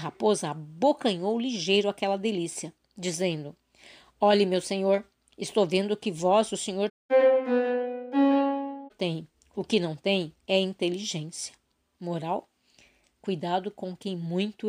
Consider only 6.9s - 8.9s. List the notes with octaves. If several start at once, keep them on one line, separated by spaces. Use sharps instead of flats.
C4
B3
C#4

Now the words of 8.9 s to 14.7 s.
tem. O que não tem é inteligência. Moral: cuidado com quem muito